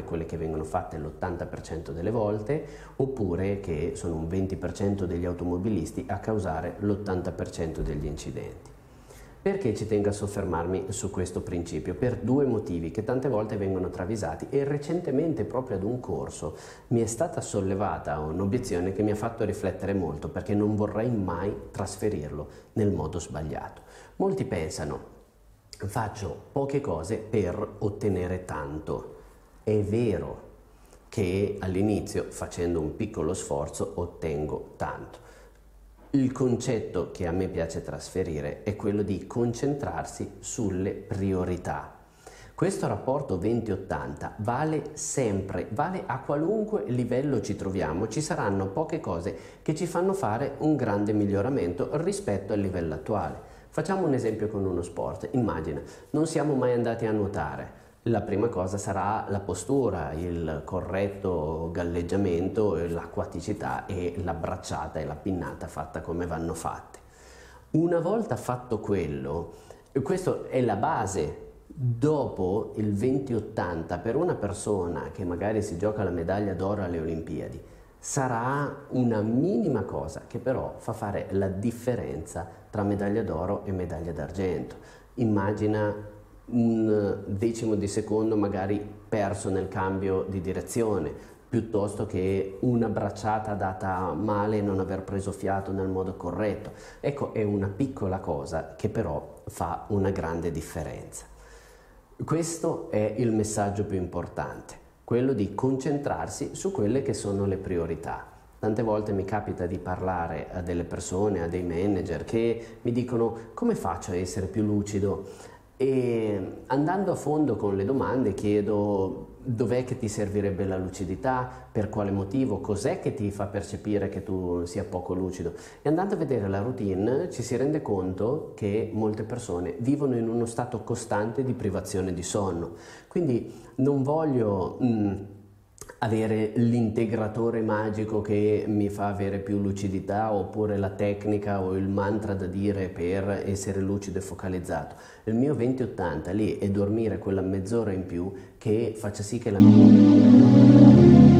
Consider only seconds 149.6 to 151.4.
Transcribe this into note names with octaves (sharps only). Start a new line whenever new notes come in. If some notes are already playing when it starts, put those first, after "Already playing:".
Already playing: A2 G#3 B3 D4
D4
B2 G#3 B3 C#4
D4
F2 C#3 G#3 B3 F4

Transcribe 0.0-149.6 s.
quelle che vengono fatte l'80% delle volte, oppure che sono un 20% degli automobilisti a causare l'80% degli incidenti. Perché ci tengo a soffermarmi su questo principio? Per due motivi che tante volte vengono travisati e recentemente proprio ad un corso mi è stata sollevata un'obiezione che mi ha fatto riflettere molto perché non vorrei mai trasferirlo nel modo sbagliato. Molti pensano faccio poche cose per ottenere tanto. È vero che all'inizio facendo un piccolo sforzo ottengo tanto il concetto che a me piace trasferire è quello di concentrarsi sulle priorità. Questo rapporto 20-80 vale sempre, vale a qualunque livello ci troviamo, ci saranno poche cose che ci fanno fare un grande miglioramento rispetto al livello attuale. Facciamo un esempio con uno sport, immagina, non siamo mai andati a nuotare, la prima cosa sarà la postura, il corretto galleggiamento, l'acquaticità e la bracciata e la pinnata fatta come vanno fatte. Una volta fatto quello, questa è la base. Dopo il 2080 per una persona che magari si gioca la medaglia d'oro alle Olimpiadi, sarà una minima cosa che però fa fare la differenza tra medaglia d'oro e medaglia d'argento. Immagina un decimo di secondo magari perso nel cambio di direzione, piuttosto che una bracciata data male e non aver preso fiato nel modo corretto. Ecco, è una piccola cosa che però fa una grande differenza. Questo è il messaggio più importante, quello di concentrarsi su quelle che sono le priorità. Tante volte mi capita di parlare a delle persone, a dei manager che mi dicono come faccio a essere più lucido e andando a fondo con le domande chiedo dov'è che ti servirebbe la lucidità, per quale motivo, cos'è che ti fa percepire che tu sia poco lucido. E andando a vedere la routine ci si rende conto che molte persone vivono in uno stato costante di privazione di sonno. Quindi non voglio... Mh, mm, avere l'integratore magico che mi fa avere più lucidità oppure la tecnica o il mantra da dire per essere lucido e focalizzato. Il mio 20-80 lì è dormire quella mezz'ora in più che faccia sì che la